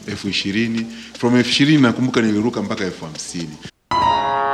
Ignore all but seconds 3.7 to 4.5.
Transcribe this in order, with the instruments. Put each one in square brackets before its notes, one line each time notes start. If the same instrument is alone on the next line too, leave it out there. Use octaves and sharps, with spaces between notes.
[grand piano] B5
[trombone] C#3 [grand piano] A#5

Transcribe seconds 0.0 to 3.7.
elfu ishirini. From elfu ishirini nakumbuka niliruka mpaka elfu hamsini.